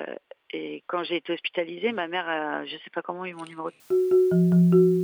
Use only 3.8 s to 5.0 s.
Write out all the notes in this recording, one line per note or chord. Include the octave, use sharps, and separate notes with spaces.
F#4
F#4
F3
F3
F#4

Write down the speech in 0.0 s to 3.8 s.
et quand j'ai été hospitalisée, ma mère, je sais pas comment eu mon numéro de